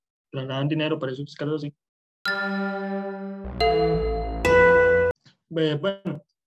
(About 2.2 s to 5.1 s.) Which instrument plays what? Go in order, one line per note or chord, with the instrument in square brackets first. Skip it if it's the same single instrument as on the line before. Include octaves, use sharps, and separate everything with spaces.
[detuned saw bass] G3 [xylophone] F6 A6
[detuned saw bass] B1
[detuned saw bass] E3 [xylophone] A4 F5
[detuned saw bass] A1
[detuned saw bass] F2 [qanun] B4 [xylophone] E7